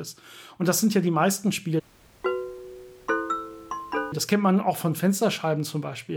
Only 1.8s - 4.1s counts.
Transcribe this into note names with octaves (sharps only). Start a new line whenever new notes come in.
F#4 B4
E4 A4 C5 C6
E6
C6
D4 A4 C5 B5